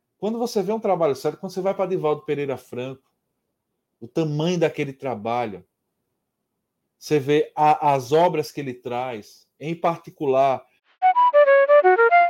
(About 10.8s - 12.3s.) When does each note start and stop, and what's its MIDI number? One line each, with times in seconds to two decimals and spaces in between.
11.02 11.11 78
11.15 11.28 83
11.33 11.43 74
11.46 11.64 73
11.68 11.79 74
11.84 11.97 66
11.97 12.07 70
12.11 12.23 77